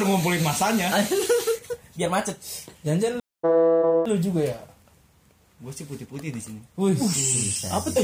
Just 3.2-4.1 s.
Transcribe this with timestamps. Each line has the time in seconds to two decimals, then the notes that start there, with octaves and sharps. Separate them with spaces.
3.44 E3
3.83 E3